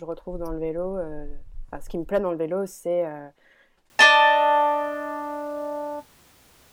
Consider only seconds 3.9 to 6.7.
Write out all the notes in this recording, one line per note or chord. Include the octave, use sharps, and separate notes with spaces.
D4 D#5 A5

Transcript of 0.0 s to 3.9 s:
retrouve dans le vélo, euh, ce qui me plaît dans le vélo, c'est